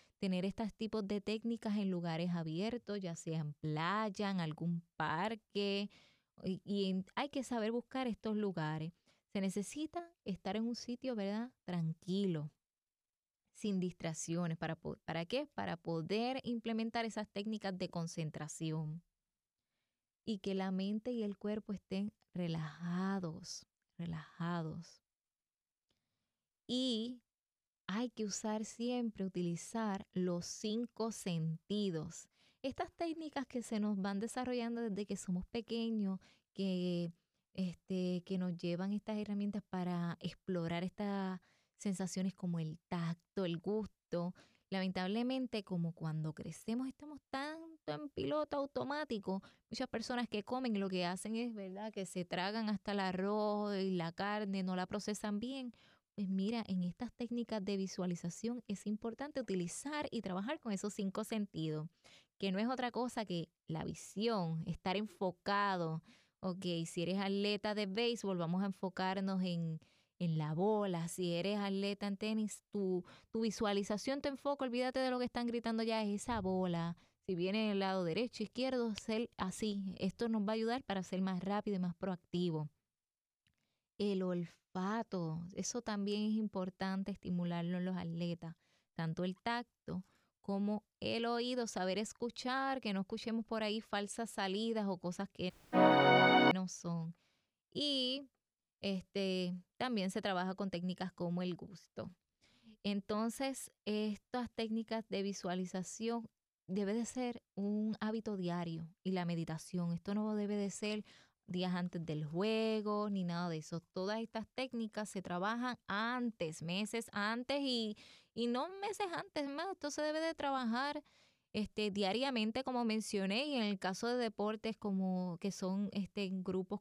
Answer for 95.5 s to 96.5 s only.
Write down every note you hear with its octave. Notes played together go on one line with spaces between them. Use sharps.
C#3 F#3 B3 D#4 F#5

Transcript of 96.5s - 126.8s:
no son. Y este, también se trabaja con técnicas como el gusto. Entonces, estas técnicas de visualización debe de ser un hábito diario y la meditación. Esto no debe de ser días antes del juego ni nada de eso. Todas estas técnicas se trabajan antes, meses antes y, y no meses antes más. Esto se debe de trabajar este, diariamente, como mencioné, y en el caso de deportes como que son este, grupos